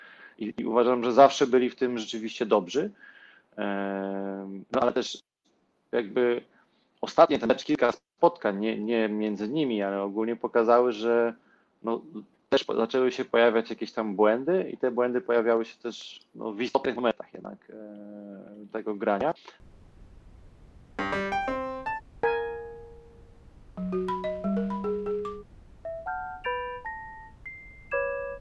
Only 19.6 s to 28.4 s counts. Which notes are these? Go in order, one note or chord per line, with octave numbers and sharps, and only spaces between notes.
G2
G3
G5
C4
A5
A#4 G#5
F#3
F#4
B5
D#5
G3
A#4
B5
G#4
G#4
D6
E5
F#5 A5 F6 G6
B4 B5 G6 A6 D7 F7
A5 A#6
C7
B4 C#5 B5 D6 G#6 E7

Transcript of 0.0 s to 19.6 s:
I, i uważam, że zawsze byli w tym rzeczywiście dobrzy. No ale też jakby ostatnie te mecz, kilka spotkań, nie, nie między nimi, ale ogólnie pokazały, że no, też zaczęły się pojawiać jakieś tam błędy i te błędy pojawiały się też no, w istotnych momentach jednak e, tego grania.